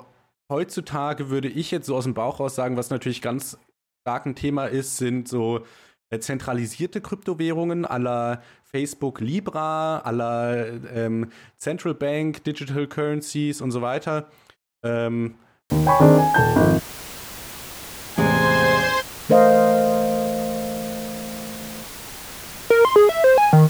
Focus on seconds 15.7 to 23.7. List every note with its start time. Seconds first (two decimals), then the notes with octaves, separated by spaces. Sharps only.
15.71 D#2
15.86 C#5 G5 G#5 B5 C#6
16.00 D#3 C4 D4 G#4
16.18 G#5
16.34 D#1 A5 G6
16.56 G#1 F2
18.18 A1 E2 C3 G#3 C5 G#5 C6
19.29 E3 A3 A#4 C5 D#5 F5
22.70 A#4
22.85 C6
22.96 G#4
23.09 E5
23.24 C5
23.38 G#5
23.53 D#3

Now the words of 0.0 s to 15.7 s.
Heutzutage würde ich jetzt so aus dem Bauch raus sagen, was natürlich ganz starken Thema ist, sind so äh, zentralisierte Kryptowährungen aller Facebook Libra, aller ähm, Central Bank Digital Currencies und so weiter. Ähm,